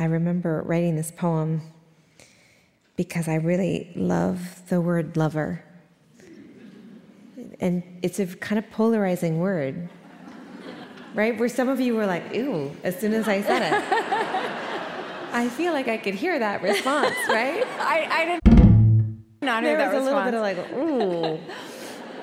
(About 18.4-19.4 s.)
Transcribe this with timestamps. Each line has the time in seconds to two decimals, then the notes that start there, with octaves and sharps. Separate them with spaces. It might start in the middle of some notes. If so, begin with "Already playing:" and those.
18.46 A#3
18.51 D#3
18.57 E3
18.63 A2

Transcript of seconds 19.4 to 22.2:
not hear there that was a little bit of like, ooh,